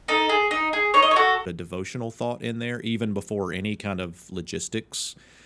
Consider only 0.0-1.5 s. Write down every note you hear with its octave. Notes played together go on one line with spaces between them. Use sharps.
D#4 A4
G#4
D#4
G#4
D#4 C#5
D#5
C#5
F#4 A4